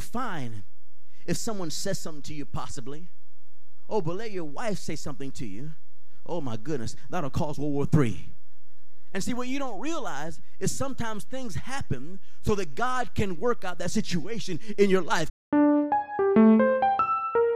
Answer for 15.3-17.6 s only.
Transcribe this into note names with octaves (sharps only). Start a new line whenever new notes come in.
D4
G#5
G4
A3
C5
G5
E6
A#4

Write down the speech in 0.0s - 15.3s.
fine. if someone says something to you, possibly. Oh, but let your wife say something to you. Oh, my goodness, that'll cause World War III. And see, what you don't realize is sometimes things happen so that God can work out that situation in your life.